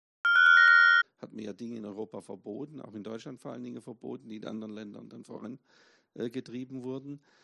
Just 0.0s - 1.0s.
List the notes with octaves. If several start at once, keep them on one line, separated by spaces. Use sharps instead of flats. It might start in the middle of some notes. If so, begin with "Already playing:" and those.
F6
F#6
F6
A#6
F6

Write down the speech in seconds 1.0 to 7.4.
hat man ja Dinge in Europa verboten, auch in Deutschland vor allen Dingen verboten, die in anderen Ländern dann vorangetrieben wurden.